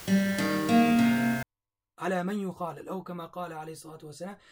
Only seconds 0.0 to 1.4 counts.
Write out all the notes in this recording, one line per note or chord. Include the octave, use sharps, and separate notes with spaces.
G3
D#3
A#3
C3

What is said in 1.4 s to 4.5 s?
على من يخالل أو كما قال عليه الصلاة والسلام